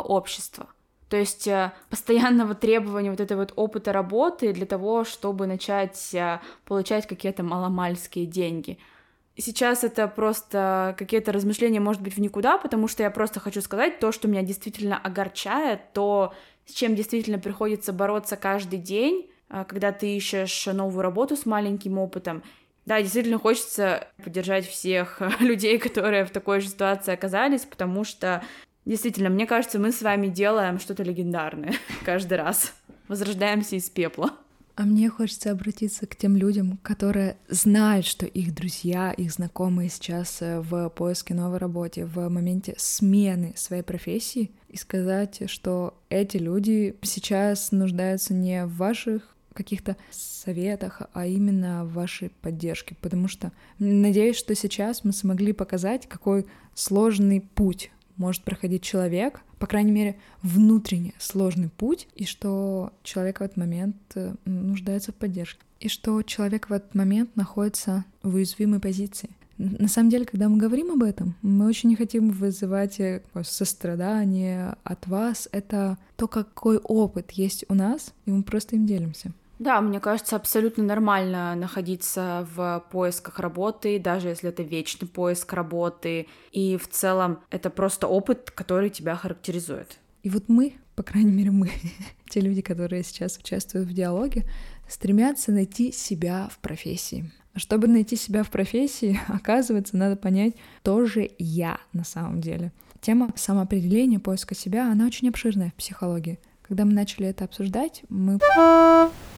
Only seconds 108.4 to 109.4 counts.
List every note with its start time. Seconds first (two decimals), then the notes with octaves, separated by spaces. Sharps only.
108.42 D5
108.50 G5
108.57 E4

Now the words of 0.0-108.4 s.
общества, то есть э, постоянного требования вот этого вот опыта работы для того, чтобы начать э, получать какие-то маломальские деньги— Сейчас это просто какие-то размышления, может быть, в никуда, потому что я просто хочу сказать то, что меня действительно огорчает, то, с чем действительно приходится бороться каждый день, а, когда ты ищешь новую работу с маленьким опытом. Да, действительно хочется поддержать всех людей, которые в такой же ситуации оказались, потому что действительно, мне кажется, мы с вами делаем что-то легендарное каждый раз. Возрождаемся из пепла. А мне хочется обратиться к тем людям, которые знают, что их друзья, их знакомые сейчас э, в поиске новой работы, в моменте смены своей профессии, и сказать, что эти люди сейчас нуждаются не в ваших каких-то советах, а именно в вашей поддержке, потому что надеюсь, что сейчас мы смогли показать, какой сложный путь может проходить человек, по крайней мере, внутренне сложный путь, и что человек в этот момент э, нуждается в поддержке, и что человек в этот момент находится в уязвимой позиции. На самом деле, когда мы говорим об этом, мы очень не хотим вызывать э, сострадание от вас. Это то, какой опыт есть у нас, и мы просто им делимся. Да, мне кажется, абсолютно нормально находиться в поисках работы, даже если это вечный поиск работы. И в целом это просто опыт, который тебя характеризует. И вот мы, по крайней мере мы, те люди, которые сейчас участвуют в диалоге, стремятся найти себя в профессии. Чтобы найти себя в профессии, оказывается, надо понять, тоже я на самом деле. Тема самоопределения, поиска себя, она очень обширная в психологии. Когда мы начали это обсуждать, мы